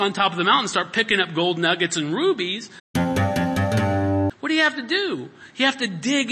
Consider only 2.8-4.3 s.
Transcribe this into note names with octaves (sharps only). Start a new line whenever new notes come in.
F2
G2
F2
G2
A2
G2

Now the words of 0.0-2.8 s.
on top of the mountain and start picking up gold nuggets and rubies.